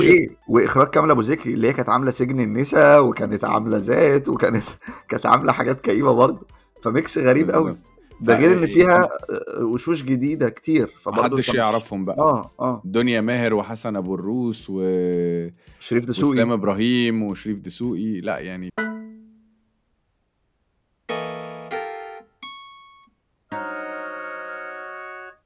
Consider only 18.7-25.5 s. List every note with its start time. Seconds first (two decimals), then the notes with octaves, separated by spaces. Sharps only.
18.78 A3 A4 B5 F#6 B6
21.09 E3 A#3 A4 D#5 C#6
21.71 F4 G4 A4 A#4
22.43 C#6
23.52 F#3 D#4 F#4 C5 C#5 D#5 F6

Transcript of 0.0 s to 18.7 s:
وإيه؟ وإخراج كاملة أبو ذكري اللي هي كانت عاملة سجن النساء وكانت عاملة ذات وكانت كانت عاملة حاجات كئيبة برضه. ف mix غريب قوي. ده غير إن فيها آه، وشوش جديدة كتير محدش يعرفهم بقى. آه آه. دنيا ماهر وحسن أبو الروس و... شريف وإسلام دسوقي إبراهيم وشريف دسوقي. لا يعني